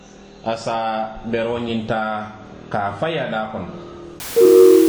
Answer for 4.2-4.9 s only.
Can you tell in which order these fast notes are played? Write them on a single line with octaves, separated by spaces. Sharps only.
A#4 F#4 E4